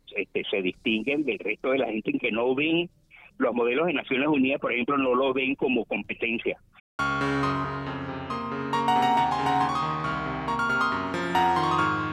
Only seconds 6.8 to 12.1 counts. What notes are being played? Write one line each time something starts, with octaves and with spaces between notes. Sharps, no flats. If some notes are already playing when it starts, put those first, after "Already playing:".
C#2 C#6 F6
C#3
F#2 C6 D#6
C#3
F2
C3
A#3 C6 D#6
C#3
A#3 A#5 C#6
F#5 A#5
C3
F#5 A#5
D#2 F#5 A#5
G#5 C6
C#3
F#5 A#5
D#2 G#5 C6
C#6
C6 D#6
D#3
C2 C#6 F6
C3
A#3 A#5 C#6
C#6 F6
C3 C#6 F6
C6 D#6
F#2
F3
F2 F#5 A#5
D#3 C6
C#6
D#6
G#2 C#6 F6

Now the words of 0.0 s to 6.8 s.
este, se distinguen del resto de la gente en que no ven los modelos de Naciones Unidas, por ejemplo, no lo ven como competencia.